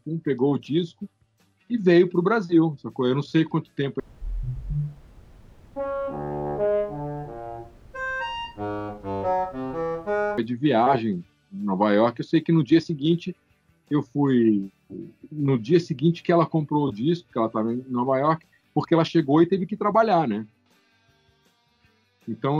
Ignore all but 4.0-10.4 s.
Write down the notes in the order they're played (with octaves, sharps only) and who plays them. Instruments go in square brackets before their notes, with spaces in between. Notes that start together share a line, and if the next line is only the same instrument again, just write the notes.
[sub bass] E1
B2
F#1
D3
[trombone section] C#4
D2
G#3
D3
A#2
[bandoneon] C5
A#5
G#2
G2
F#3
C3
E3
G#3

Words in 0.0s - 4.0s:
pum, pegou o disco, e veio para o Brasil. Sacou? Eu não sei quanto tempo